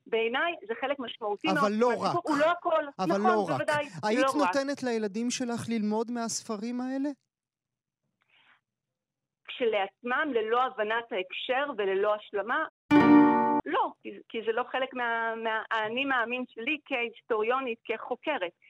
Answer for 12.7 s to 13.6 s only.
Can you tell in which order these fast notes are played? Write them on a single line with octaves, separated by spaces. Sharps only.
D4 F#4 A#3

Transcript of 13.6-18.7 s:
לא, כי, כי זה לא חלק מה, מהאני מאמין שלי כהיסטוריונית, כחוקרת.